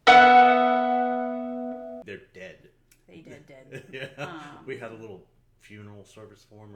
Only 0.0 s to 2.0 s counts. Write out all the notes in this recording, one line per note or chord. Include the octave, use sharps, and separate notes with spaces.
B3 E5 F#5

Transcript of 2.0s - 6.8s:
They're dead. They dead dead. yeah. Um, we had a little funeral service for them